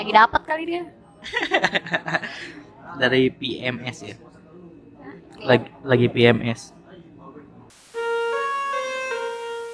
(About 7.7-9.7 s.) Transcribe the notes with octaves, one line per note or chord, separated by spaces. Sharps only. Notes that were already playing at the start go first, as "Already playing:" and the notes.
A#4
C#5
C5
A#4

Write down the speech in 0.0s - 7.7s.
Lagi dapat kali dia dari PMS ya? Lagi lagi PMS